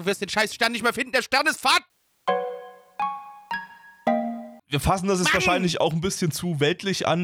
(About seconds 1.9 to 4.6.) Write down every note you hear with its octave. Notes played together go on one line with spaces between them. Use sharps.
B4 C#5 F#5 C6
G#5 C#6
A#5 G#6
A#3 D#5 F5 G5 B6